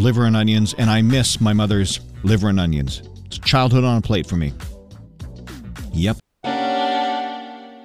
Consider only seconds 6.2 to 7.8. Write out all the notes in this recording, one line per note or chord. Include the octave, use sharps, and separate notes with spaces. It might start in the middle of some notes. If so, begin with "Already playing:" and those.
A#3 C#4 D4 G4 A#4 F#5